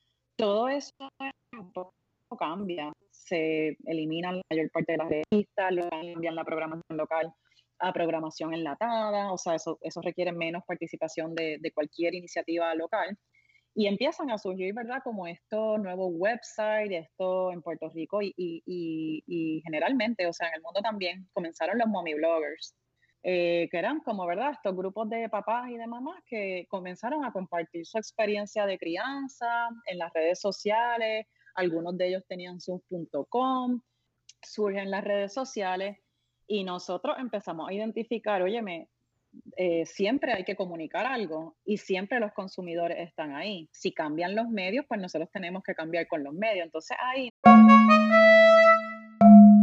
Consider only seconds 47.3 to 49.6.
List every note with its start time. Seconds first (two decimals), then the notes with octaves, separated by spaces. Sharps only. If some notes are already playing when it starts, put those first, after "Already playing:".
47.45 A3 C#5
47.68 C#5
47.89 D#5
48.11 E5
49.21 G#3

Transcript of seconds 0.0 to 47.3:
Todo eso cambia. Se eliminan la mayor parte de las revistas, lo cambian la programación local a programación enlatada, o sea, eso, eso requiere menos participación de, cualquier iniciativa local. Y empiezan a surgir, ¿verdad? Como estos nuevos websites, esto en Puerto Rico y, y, y, y, generalmente, o sea, en el mundo también, comenzaron los mommy bloggers. Eh, que eran como, ¿verdad? Estos grupos de papás y de mamás que comenzaron a compartir su experiencia de crianza en las redes sociales, algunos de ellos tenían sus.com, surgen las redes sociales y nosotros empezamos a identificar, óyeme, eh, siempre hay que comunicar algo y siempre los consumidores están ahí. Si cambian los medios, pues nosotros tenemos que cambiar con los medios. Entonces ahí